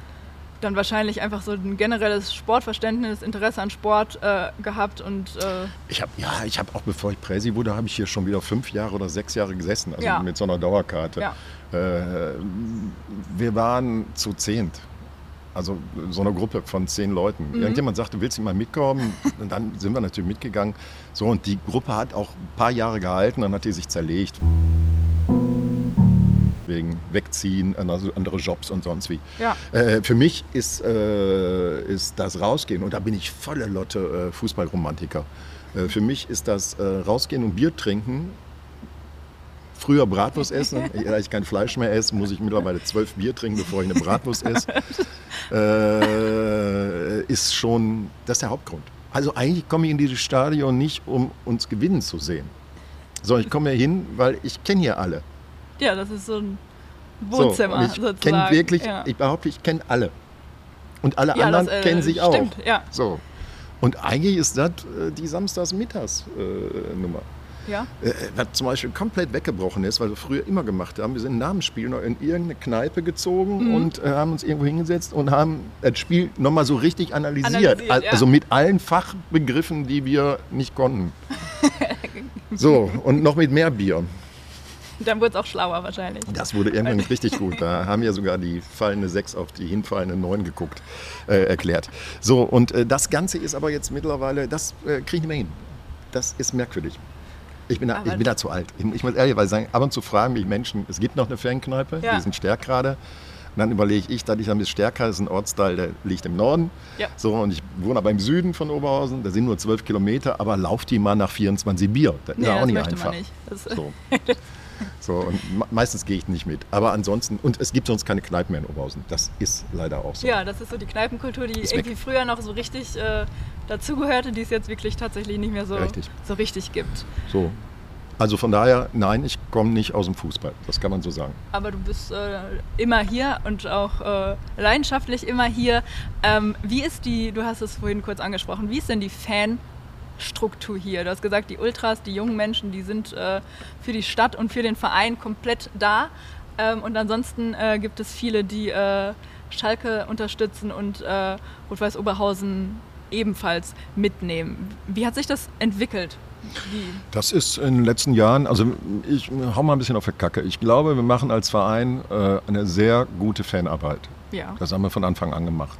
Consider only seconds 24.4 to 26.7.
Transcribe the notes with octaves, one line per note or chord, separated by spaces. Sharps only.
E2
B2 F3 A#3 B3
D1 A2 D3 F#3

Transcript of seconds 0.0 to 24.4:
dann wahrscheinlich einfach so ein generelles Sportverständnis, Interesse an Sport äh, gehabt und äh, Ich habe ja, ich habe auch bevor ich Präsi wurde, habe ich hier schon wieder fünf Jahre oder sechs Jahre gesessen, also Ja. mit so einer Dauerkarte. Ja. Äh, wir waren zu zehnt. Also so eine Gruppe von zehn Leuten. Mhm. Irgendjemand sagte, willst du mal mitkommen? Und dann sind wir natürlich mitgegangen. So, und die Gruppe hat auch ein paar Jahre gehalten, dann hat die sich zerlegt